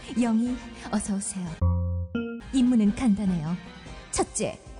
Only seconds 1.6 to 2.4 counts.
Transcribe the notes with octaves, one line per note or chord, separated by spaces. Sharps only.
F2
A#3